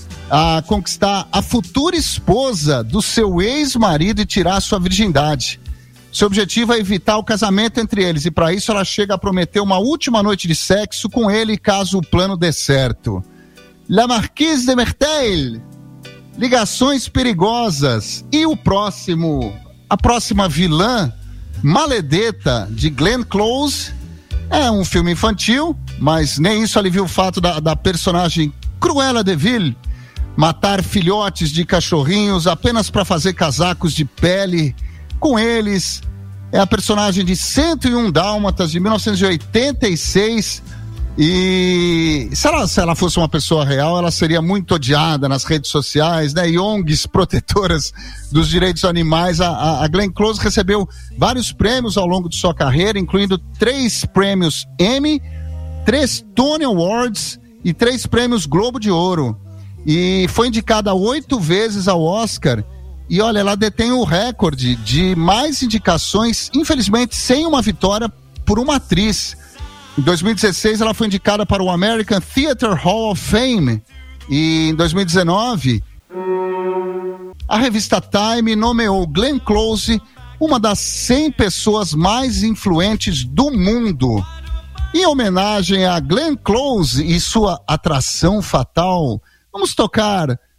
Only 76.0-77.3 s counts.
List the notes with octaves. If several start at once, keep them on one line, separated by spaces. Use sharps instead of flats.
F#3